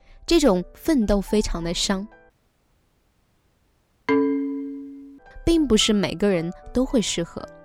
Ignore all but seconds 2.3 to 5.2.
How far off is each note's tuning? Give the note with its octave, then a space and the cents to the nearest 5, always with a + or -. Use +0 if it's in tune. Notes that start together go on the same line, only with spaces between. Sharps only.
C#4 +0 A4 +0